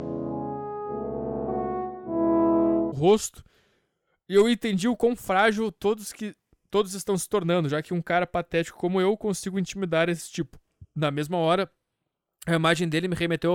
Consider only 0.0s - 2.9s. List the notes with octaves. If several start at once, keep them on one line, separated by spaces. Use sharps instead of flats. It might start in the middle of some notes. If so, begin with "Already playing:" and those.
Already playing: E2 C#3 G#3
G#4
C#2 B2 A3
F#4
C#2 B2 G#3 E4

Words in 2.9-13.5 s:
rosto e eu entendi o quão frágil todos que todos estão se tornando, já que um cara patético como eu consigo intimidar esse tipo. Na mesma hora, a imagem dele me remeteu